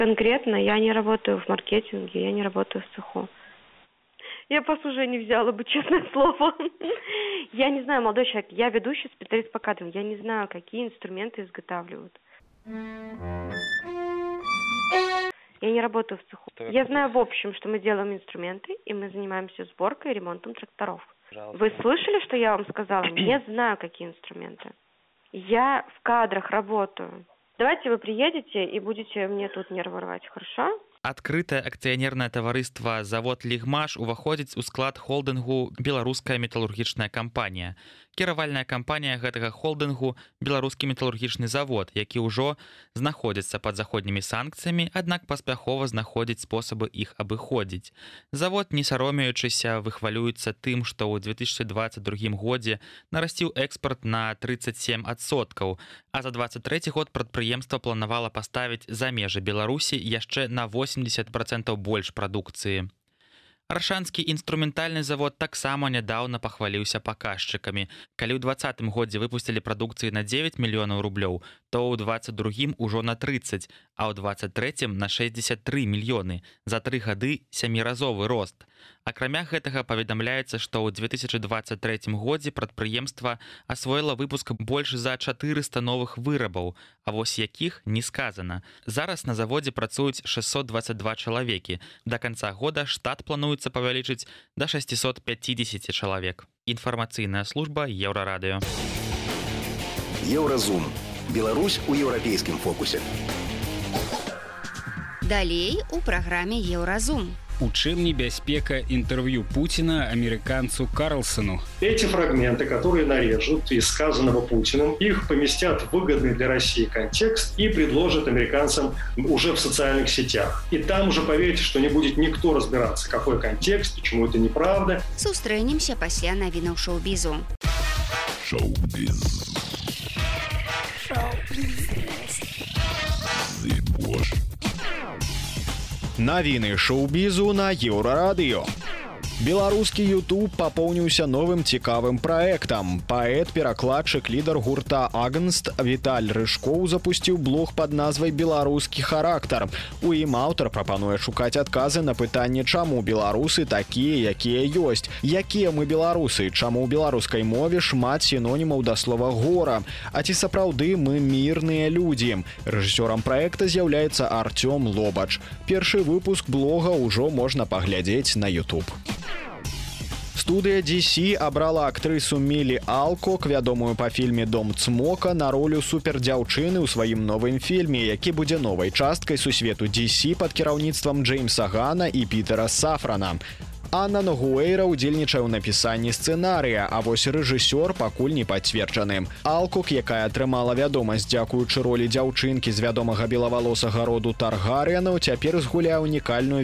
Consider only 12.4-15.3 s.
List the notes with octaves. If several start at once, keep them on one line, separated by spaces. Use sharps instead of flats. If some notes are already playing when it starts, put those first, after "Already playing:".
A3
F2
A6
F4
D6
F#4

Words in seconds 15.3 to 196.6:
Я не работаю в цеху. Я знаю в общем, что мы делаем инструменты, и мы занимаемся сборкой и ремонтом тракторов. Пожалуйста. Вы слышали, что я вам сказала? Не знаю, какие инструменты. Я в кадрах работаю. Давайте вы приедете и будете мне тут нервы рвать, хорошо? Адкрытае акцыянернае таварыства завод лігмаш уваходзіць у склад холдынгу беларуская металургічная кампанія. Кіравальная кампанія гэтага холдынгу беларускі металургічны завод, які ўжо знаходзіцца пад заходнімі санкцыямі, аднак паспяхова знаходзіць спосабы іх абыходзіць. Завод, не саромеючыся, выхвалюецца тым, што ў 2022 годзе нарасціў экспорт на 37соткаў, а за 23 год прадпрыемства планавала паставіць за межы Беларусі яшчэ на 8 80% больш прадукцыі. Аршанскі інструментальны завод таксама нядаўна пахваліўся паказчыкамі. Калі ў двадцатым годзе выпусцілі прадукцыі на 9 мільёнаў рублёў, то ў 22 ўжо на 30, а ў 23 на 63 мільёны. За тры гады сяміразовы рост. Акрамя гэтага паведамляецца, што ў 2023 годзе прадпрыемства асвоіла выпуск больш за 400 новых вырабаў, а вось якіх не сказана. Зараз на заводзе працуюць 622 чалавекі. Да канца года штат плануецца павялічыць да 650 чалавек. Інфармацыйная служба еўрарадыё. Еўразум. Беларусь у еўрапейскім фокусе. Далей у праграме Еўразум. У чым небяспека інтэрв'ю Пуціна амерыканцу Карлсону. Эти фрагменты, которые нарежут из сказанного Путиным, их поместят в выгодный для России контекст и предложат американцам уже в социальных сетях. И там уже поверьте, что не будет никто разбираться, какой контекст, почему это неправда. Сустрэнемся пасля навінаў шоу-бізу. Шоу-біз. Навіны шоу-бізу на еўрарадыё. Беларускі YouTube папоўніўся новым цікавым праектам. Паэт, перакладчык, лідар гурта Агнст Віталь Рыжкоў запусціў блог пад назвай беларускі характар. У ім аўтар прапануе шукаць адказы на пытанне, чаму беларусы такія, якія ёсць. Якія мы беларусы, чаму ў беларускай мове шмат сінонімаў да слова гора. А ці сапраўды мы мірныя людзі. Рэжысёрам праекта з'яўляецца Артём Лобач. Першы выпуск блога ўжо можна паглядзець на YouTube. Студыя DC абрала актрысу Мілі Алкок, вядомую па фільме Дом цмока на ролю супердзяўчыны ў сваім новым фільме, які будзе новай часткай сусвету DC пад кіраўніцтвам Джеймса Гана і Пітера Сафрана. Анна Нагуэйра ўдзельнічае ў напісанні сцэнарыя, а вось рэжысёр пакуль не пацверджаны. Алкук, якая атрымала вядомасць дзякуючы ролі дзяўчынкі з вядомага белавалосага роду таргарыянаў, цяпер згуляе унікальную